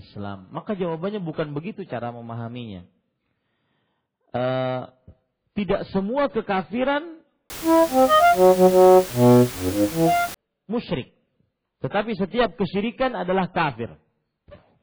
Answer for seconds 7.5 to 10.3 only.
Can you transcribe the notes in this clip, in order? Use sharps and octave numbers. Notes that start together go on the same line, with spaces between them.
E4
C4
D#5
F5
F#3
F#3
F#3
B2
F#2
G#2
E3
F5